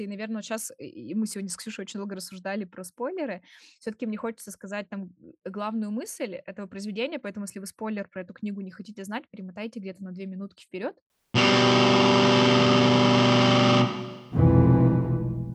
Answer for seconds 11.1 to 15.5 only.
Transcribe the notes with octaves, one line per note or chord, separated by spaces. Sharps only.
B2 G3
F1 B1 F2 E3 G#3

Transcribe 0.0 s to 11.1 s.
И, наверно, вот щас, и мы сегодня с Ксюшей очень долго рассуждали про спойлеры. Всё-таки мне хочется сказать там главную мысль этого произведения, поэтому если вы спойлер про эту книгу не хотите знать, перемотайте где-то на 2 минутки вперед.